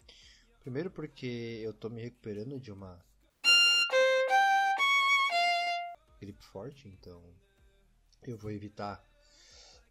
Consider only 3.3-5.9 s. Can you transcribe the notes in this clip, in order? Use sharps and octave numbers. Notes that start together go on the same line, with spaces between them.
F6
C5
G5
C#6
F5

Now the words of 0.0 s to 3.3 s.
Primeiro porque eu tô me recuperando de uma